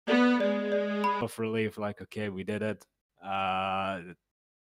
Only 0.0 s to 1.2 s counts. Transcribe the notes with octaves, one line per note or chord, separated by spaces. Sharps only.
B3 D5
G#3 D5
D5
B5